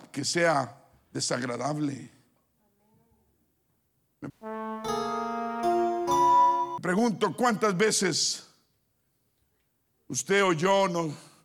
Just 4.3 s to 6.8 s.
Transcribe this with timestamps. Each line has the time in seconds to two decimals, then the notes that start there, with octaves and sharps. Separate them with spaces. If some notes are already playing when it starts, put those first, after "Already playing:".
4.43 A3
4.85 A#3 G#4 A4
5.63 F4
6.08 C#4 F4 B5 D6